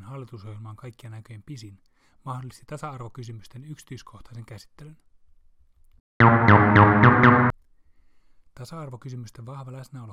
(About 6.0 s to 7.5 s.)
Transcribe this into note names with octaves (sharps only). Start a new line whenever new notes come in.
A#2
G#2
G#2
B2
B2